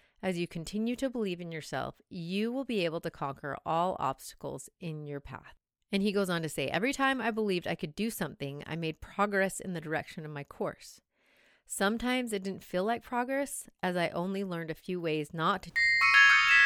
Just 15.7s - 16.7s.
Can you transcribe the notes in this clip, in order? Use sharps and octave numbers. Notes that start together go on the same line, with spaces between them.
A#6 C7
C#6 E6 C#7 D#7
E6 G#6 A6 C#7 F7 G7
D#6 F6 G6 A6 C#7
B6 E7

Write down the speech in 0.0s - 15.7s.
as you continue to believe in yourself, you will be able to conquer all obstacles in your path. And he goes on to say, Every time I believed I could do something, I made progress in the direction of my course. Sometimes it didn't feel like progress, as I only learned a few ways not to